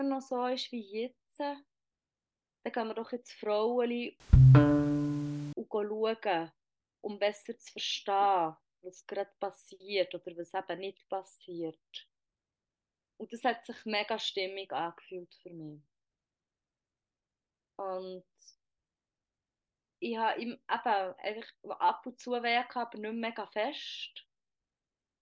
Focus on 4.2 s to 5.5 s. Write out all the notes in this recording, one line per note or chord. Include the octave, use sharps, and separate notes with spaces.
C3
D3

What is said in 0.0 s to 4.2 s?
noch so ist wie jetzt, dann gehen wir doch ins Frauenli